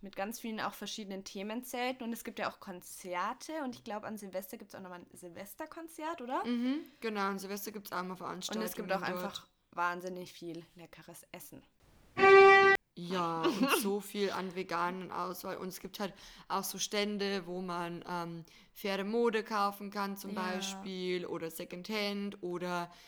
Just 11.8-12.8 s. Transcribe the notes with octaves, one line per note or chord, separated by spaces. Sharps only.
G4